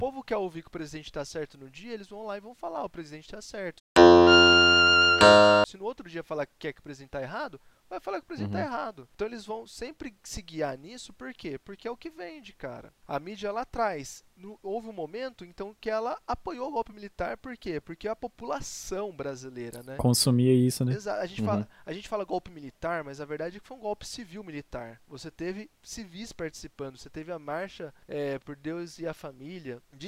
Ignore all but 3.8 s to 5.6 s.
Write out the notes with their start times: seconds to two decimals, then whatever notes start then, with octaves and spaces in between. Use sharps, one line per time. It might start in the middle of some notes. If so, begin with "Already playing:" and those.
3.96 F2
4.29 F6
5.21 G#2 F6